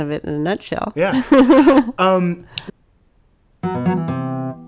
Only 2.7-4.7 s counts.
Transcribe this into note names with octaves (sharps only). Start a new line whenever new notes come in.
F#3
B2
F#3
E3
C3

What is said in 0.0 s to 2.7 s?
of it in a nutshell. Yeah. um,